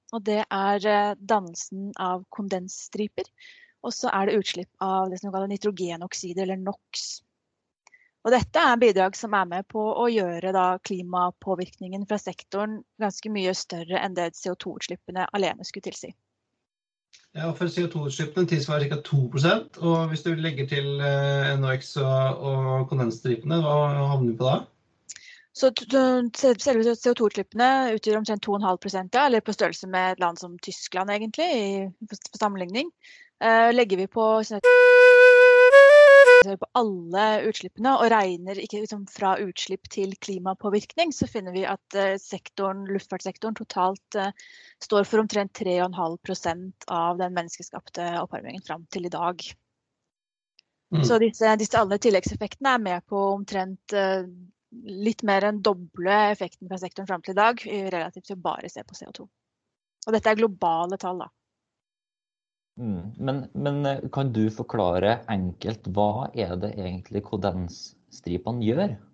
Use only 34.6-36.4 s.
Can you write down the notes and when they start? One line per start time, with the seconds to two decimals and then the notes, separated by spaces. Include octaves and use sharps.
34.64 B4
35.71 C#5
35.90 D5
36.07 C#5
36.25 B4